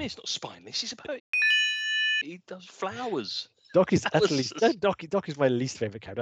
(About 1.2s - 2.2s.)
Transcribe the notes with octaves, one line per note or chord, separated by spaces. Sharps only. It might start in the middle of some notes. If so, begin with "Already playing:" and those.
D#7
A6
F#7